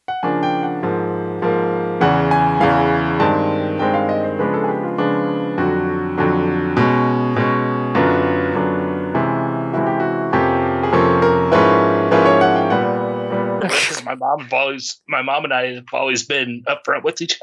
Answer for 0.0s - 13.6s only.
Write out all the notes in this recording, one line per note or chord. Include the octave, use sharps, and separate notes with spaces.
F#5
C#3 F3 A#3 D4 G#5
G5
F#5
G#2 F3 A#3
G#2 F3 A#3
E2 C#3 E3 F#5
G#5
E2 C#3 E3 F5
G2 D#3 G#3 C4 A5
G2 D#3 G#3 C4 G5
F5
D#5
C5
C#3 F3 G#3 B3 D4 B4
A4
G#4
G4
F4
C#3 F3 G#3 B3 D4
F2 D3 F#3 F#4
F2 D3 F#3
B2 G#3 C#4
B2 G#3 C#4
F#2 D3 F#3 B3 D4 F4
F#2 D3 F#3 B3 D4
C3 E3 G#3 C#4 E4
C3 E3 G#3 C#4 E4 F#4
G4
F#4
F2 C3 F3 A#3 C#4 G4
G#4
F2 C3 F3 A#3 C#4 A4
A#4
G#2 F3 A#3 C#4 E4 B4
G#2 F3 A#3 C#4 E4 B4
C#5
F#5
G5
A#2 G3 B3 F#5
A#2 G3 B3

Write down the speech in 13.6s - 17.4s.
with," because my mom always my mom and I have always been upfront with each